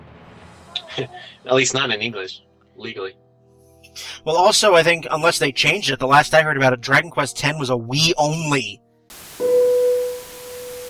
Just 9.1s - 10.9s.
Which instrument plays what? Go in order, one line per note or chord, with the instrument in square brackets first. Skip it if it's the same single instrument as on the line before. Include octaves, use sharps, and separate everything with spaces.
[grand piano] B4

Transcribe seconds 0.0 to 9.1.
At least not in English, legally. Well, also, I think unless they changed it, the last I heard about it, Dragon Quest X was a Wii only